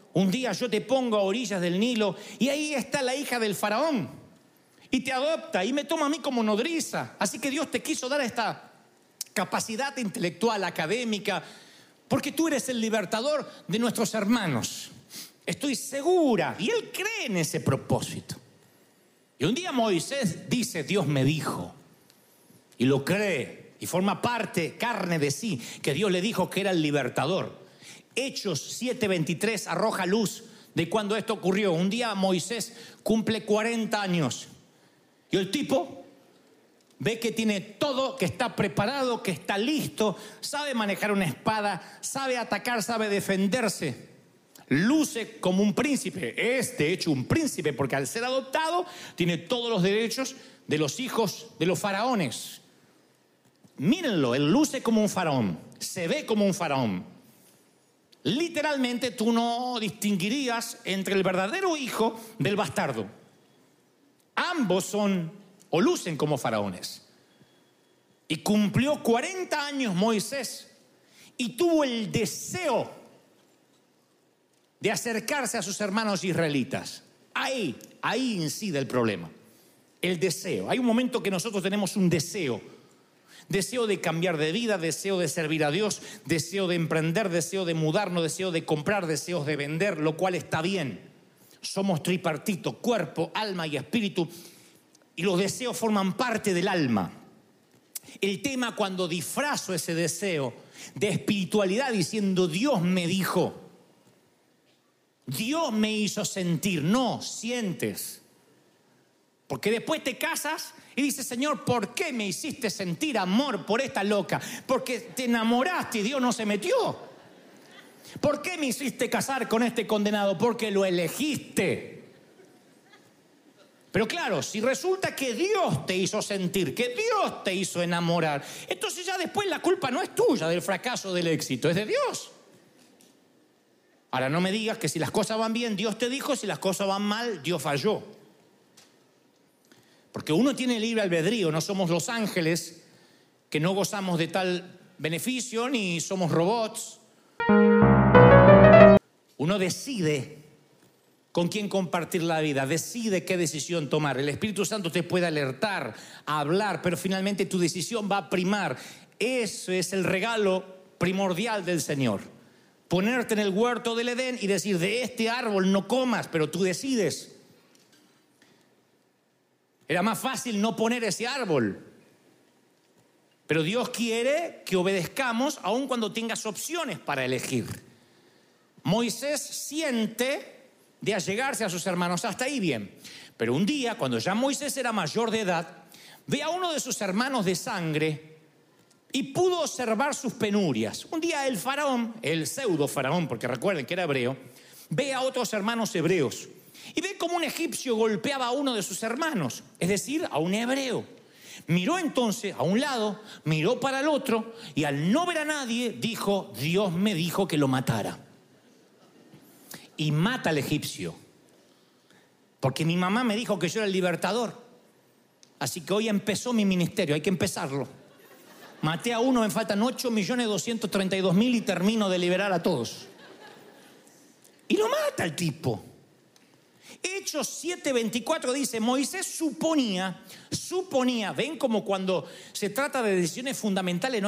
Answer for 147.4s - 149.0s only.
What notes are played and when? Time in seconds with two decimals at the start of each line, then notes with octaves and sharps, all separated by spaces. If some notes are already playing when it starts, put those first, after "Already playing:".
Already playing: A#4
147.49 G#3
147.82 C2
148.14 B1 B4
148.31 C#5
148.47 G3 D5
148.64 D#5
148.73 E5
148.80 G3 D#5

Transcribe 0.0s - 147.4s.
un día yo te pongo a orillas del Nilo y ahí está la hija del faraón y te adopta y me toma a mí como nodriza. Así que Dios te quiso dar esta capacidad intelectual, académica, porque tú eres el libertador de nuestros hermanos. Estoy segura. Y él cree en ese propósito. Y un día Moisés dice, Dios me dijo, y lo cree, y forma parte, carne de sí, que Dios le dijo que era el libertador. Hechos 7:23 arroja luz de cuando esto ocurrió. Un día Moisés cumple 40 años y el tipo ve que tiene todo, que está preparado, que está listo, sabe manejar una espada, sabe atacar, sabe defenderse. Luce como un príncipe, es de hecho un príncipe porque al ser adoptado tiene todos los derechos de los hijos de los faraones. Mírenlo, él luce como un faraón, se ve como un faraón. Literalmente tú no distinguirías entre el verdadero hijo del bastardo. Ambos son o lucen como faraones. Y cumplió 40 años Moisés y tuvo el deseo de acercarse a sus hermanos israelitas. Ahí, ahí incide el problema. El deseo. Hay un momento que nosotros tenemos un deseo deseo de cambiar de vida, deseo de servir a Dios, deseo de emprender, deseo de mudarnos, deseo de comprar, deseos de vender, lo cual está bien. Somos tripartito, cuerpo, alma y espíritu, y los deseos forman parte del alma. El tema cuando disfrazo ese deseo de espiritualidad diciendo Dios me dijo, Dios me hizo sentir, no, sientes. Porque después te casas y dices, Señor, ¿por qué me hiciste sentir amor por esta loca? Porque te enamoraste y Dios no se metió. ¿Por qué me hiciste casar con este condenado? Porque lo elegiste. Pero claro, si resulta que Dios te hizo sentir, que Dios te hizo enamorar, entonces ya después la culpa no es tuya del fracaso del éxito, es de Dios. Ahora no me digas que si las cosas van bien, Dios te dijo, si las cosas van mal, Dios falló. Porque uno tiene libre albedrío, no somos los ángeles que no gozamos de tal beneficio ni somos robots.